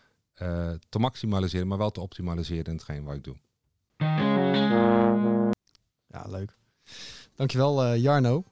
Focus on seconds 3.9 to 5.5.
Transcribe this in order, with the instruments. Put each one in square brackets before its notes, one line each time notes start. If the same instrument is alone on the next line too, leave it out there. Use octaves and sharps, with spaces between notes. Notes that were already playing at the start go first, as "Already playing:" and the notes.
[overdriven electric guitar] D#3
[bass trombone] C#3 [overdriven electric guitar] G#3
[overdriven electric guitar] F#3
G#3
[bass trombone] A#2
A#2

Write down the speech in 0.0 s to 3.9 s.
eh, te maximaliseren, maar wel te optimaliseren in hetgeen wat ik doe.